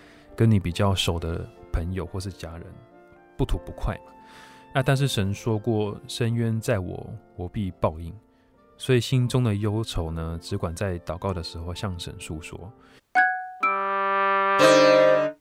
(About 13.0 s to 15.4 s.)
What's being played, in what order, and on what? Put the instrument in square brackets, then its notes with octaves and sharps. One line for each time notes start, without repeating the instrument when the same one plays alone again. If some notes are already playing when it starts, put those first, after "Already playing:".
[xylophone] F#5 F#6 G#6
[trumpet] G3 [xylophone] E6 D7
[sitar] D3 D#4 [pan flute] C5